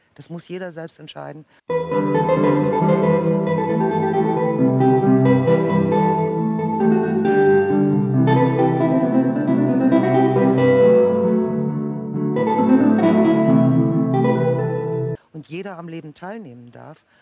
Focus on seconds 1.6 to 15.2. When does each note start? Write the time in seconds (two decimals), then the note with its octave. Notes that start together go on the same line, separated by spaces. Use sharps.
1.69 E2 B4
1.92 D3 G3 B4
2.14 E2 A4
2.29 C5
2.37 D3 G3
2.43 B4
2.58 F#2
2.73 A4
2.81 E3 G3
2.88 C5
3.03 F#2 B4
3.25 E3 G3
3.47 G2 B4
3.58 A4
3.69 E3 A3 A4
3.80 G4
3.91 G2 A4
4.03 G4
4.13 E3 A3 G4
4.25 A4
4.36 D2 B4
4.58 C3 G3
4.80 D2 G4
5.03 C3 G3
5.25 G2 B4
5.47 E3 G3 B4
5.69 G2 B4
5.91 E3 G3 A4
6.14 G2
6.36 E3 A3
6.58 G2 A4
6.73 A4
6.80 E3 A3 G4
6.92 F#4
7.02 G2 F#4
7.25 D3 G3 G4
7.47 G2
7.70 D3 G3
7.92 C2
8.14 C3 E3
8.27 A4
8.36 C2 B4
8.58 C3 E3 G4
8.80 D2 E4
8.91 C4
9.03 C3 F#3 A3 B3
9.14 C4
9.25 D2
9.36 D4
9.47 C3 F#3 A3 E4
9.58 D4
9.69 C2 B3
9.80 C4
9.92 C3 G3 E4
10.03 F#4
10.14 C2 G4
10.36 G3 B4
10.40 C3
10.58 G2 B4
10.81 F#3 A3
11.02 G2
11.24 F#3 A3
11.47 D2
11.69 D3 F#3 A3
11.91 D2
12.14 D3 F#3 A3
12.36 A2 B4
12.47 A4
12.58 F#3 C4
12.62 A3
12.69 C4
12.80 A2 D4
12.98 F#4
13.03 F#3 E4
13.06 A3
13.24 D2 E4
13.47 C3 E3 A3
13.69 D2
13.92 C3 E3 A3
14.14 C2 G4
14.24 B4
14.35 C3 E3 B4
14.47 B4
14.58 C2 A4
14.81 C3 E3